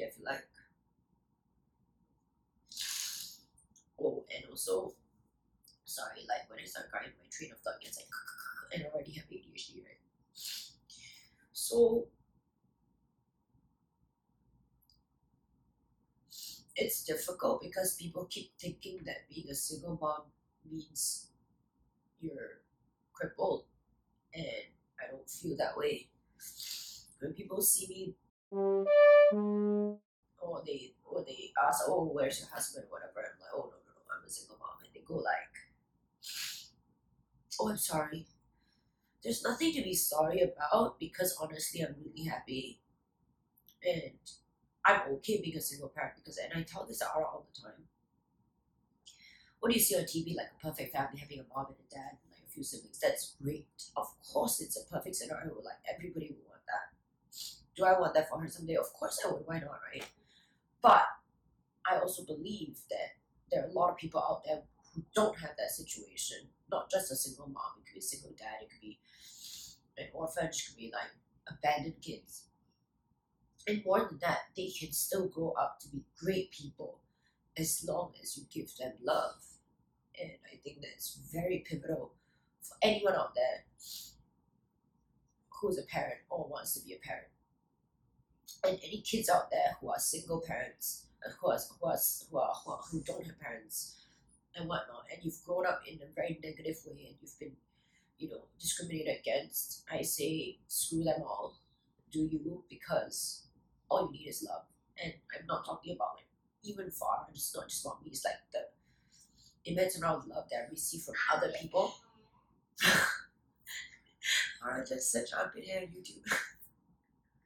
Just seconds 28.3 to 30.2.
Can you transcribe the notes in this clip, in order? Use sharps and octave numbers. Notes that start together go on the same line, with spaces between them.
G3
D5
G#3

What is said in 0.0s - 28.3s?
I feel like. Oh, and also, sorry, like when I start crying, my train of thought gets like, and I already have ADHD, right? So, it's difficult because people keep thinking that being a single mom means you're crippled, and I don't feel that way. When people see me